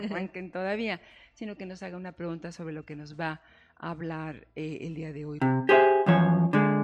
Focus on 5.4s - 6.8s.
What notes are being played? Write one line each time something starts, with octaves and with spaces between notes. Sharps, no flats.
C3
G4 G#4 C5 C#5 E5
F#2 E3 F3 C#5
D3 G#3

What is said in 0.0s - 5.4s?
arranquen todavía, sino que nos haga una pregunta sobre lo que nos va a hablar eh, el día de hoy.